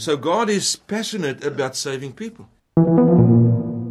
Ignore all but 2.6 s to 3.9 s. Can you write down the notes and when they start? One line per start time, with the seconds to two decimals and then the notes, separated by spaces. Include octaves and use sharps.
2.77 E3
2.87 E3
2.98 B3
3.08 F3
3.19 A#2